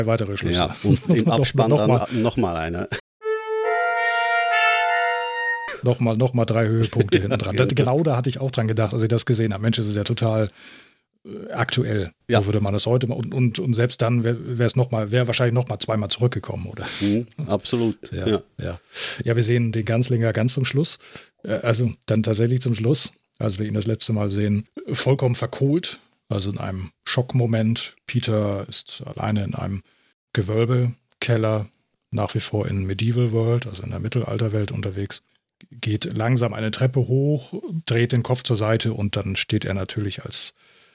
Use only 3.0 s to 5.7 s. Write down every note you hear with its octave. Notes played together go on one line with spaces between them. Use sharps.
A4
A#4 B4 F5
A#4
A4
A#5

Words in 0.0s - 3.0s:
weitere Schlüsse. Ja, und im Abspann noch, dann nochmal einer.